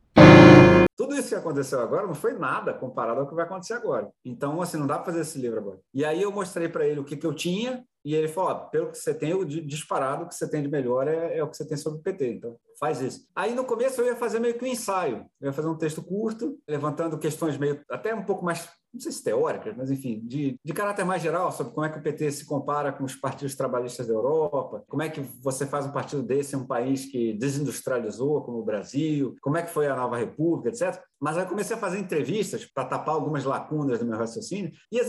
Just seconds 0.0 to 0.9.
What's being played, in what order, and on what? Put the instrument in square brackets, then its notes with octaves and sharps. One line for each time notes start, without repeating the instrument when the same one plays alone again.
[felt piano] G#1 D5 [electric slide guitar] C3 D4 D#4 [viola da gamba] F#3 F4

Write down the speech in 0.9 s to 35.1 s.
Tudo isso que aconteceu agora não foi nada comparado ao que vai acontecer agora. Então, assim, não dá para fazer esse livro agora. E aí eu mostrei para ele o que, que eu tinha, e ele falou: ó, pelo que você tem, o disparado que você tem de melhor é, é, o que você tem sobre o PT. Então, faz isso. Aí no começo eu ia fazer meio que um ensaio. Eu ia fazer um texto curto, levantando questões meio até um pouco mais não sei se teóricas, mas enfim, de, de caráter mais geral, sobre como é que o PT se compara com os partidos trabalhistas da Europa, como é que você faz um partido desse em um país que desindustrializou, como o Brasil, como é que foi a nova república, etc. Mas aí comecei a fazer entrevistas para tapar algumas lacunas do meu raciocínio, e as